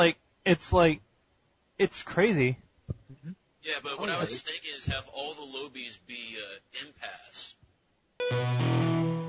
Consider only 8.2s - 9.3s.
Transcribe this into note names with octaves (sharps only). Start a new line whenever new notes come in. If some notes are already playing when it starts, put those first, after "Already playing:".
Already playing: B4
B2
E3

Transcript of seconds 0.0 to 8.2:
like it's like it's crazy. Yeah, but Oh, what I Okay. was thinking is have all the lowbies be uh, empaths,